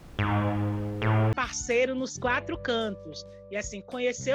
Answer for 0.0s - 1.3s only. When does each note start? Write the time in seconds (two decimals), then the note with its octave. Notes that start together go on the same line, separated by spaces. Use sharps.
0.19 G#2
1.02 A2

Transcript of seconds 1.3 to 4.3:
parceiro nos quatro cantos. E assim, conhecer